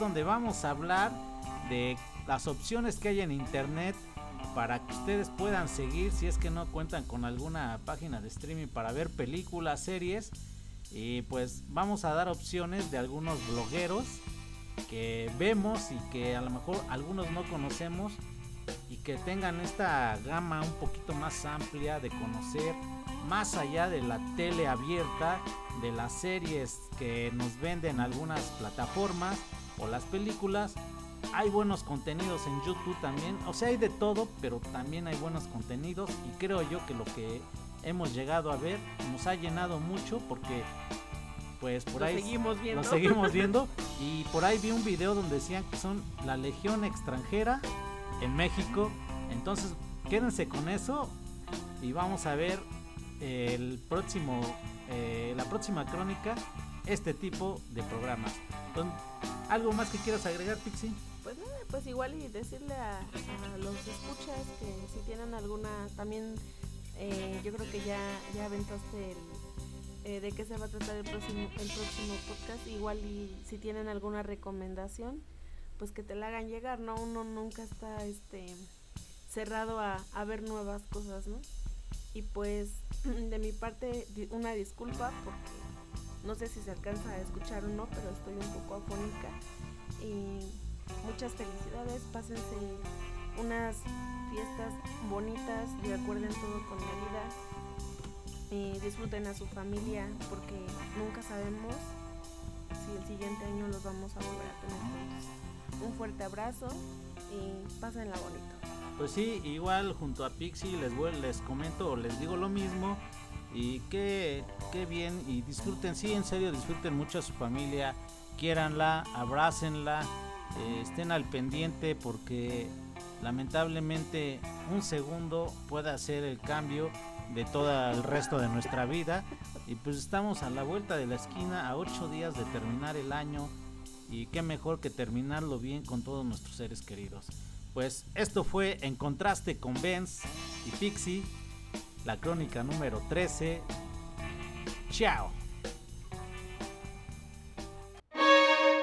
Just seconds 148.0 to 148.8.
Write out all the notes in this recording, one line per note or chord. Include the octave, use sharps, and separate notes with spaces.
D#4 C#5